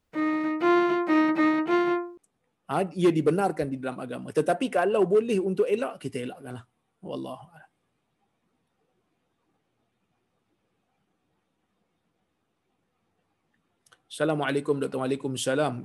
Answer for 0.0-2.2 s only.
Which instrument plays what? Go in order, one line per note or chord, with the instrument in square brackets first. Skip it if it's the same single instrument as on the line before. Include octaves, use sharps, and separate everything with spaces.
[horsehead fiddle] D#4
F4
D#4
D#4
F4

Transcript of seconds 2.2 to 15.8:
Ha, ia dibenarkan di dalam agama. Tetapi kalau boleh untuk elak, kita elakkanlah. Wallahu Assalamualaikum Dr. Waalaikumsalam.